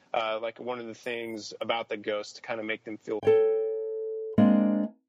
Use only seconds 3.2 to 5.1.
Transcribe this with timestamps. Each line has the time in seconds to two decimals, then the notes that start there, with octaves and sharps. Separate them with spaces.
3.23 A4 C#5 G5
4.38 G#3 A#3 C4 D4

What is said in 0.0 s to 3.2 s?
Uh, like one of the things about the ghosts to kind of make them feel